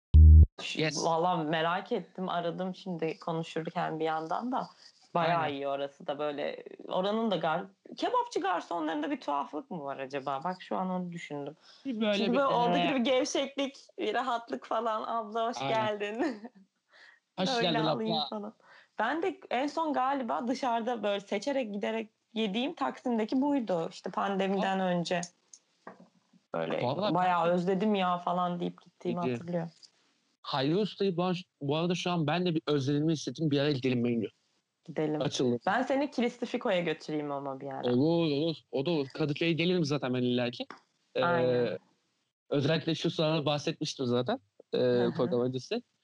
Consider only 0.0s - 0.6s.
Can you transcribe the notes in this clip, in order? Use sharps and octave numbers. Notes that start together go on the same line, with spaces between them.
D#2